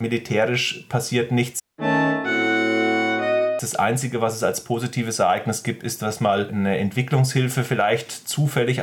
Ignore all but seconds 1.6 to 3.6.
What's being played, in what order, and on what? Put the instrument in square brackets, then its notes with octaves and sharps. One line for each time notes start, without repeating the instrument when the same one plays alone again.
[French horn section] D#3 C#4 [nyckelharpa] A3 A5
[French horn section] A2 F#4 [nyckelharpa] C4 F#5
[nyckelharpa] D#5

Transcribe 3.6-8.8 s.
Das Einzige, was es als positives Ereignis gibt, ist, dass mal eine Entwicklungshilfe vielleicht zufällig